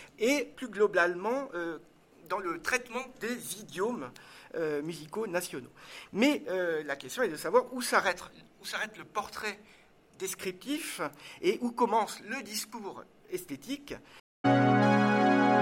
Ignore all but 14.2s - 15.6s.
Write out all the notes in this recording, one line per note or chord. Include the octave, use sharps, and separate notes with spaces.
B2 G#3 C#4 F#5
G#5
F#5